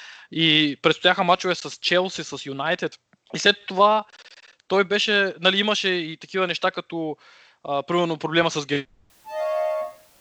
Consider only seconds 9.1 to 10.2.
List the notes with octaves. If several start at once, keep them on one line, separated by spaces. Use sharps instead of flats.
C#5 D#5 F5 A5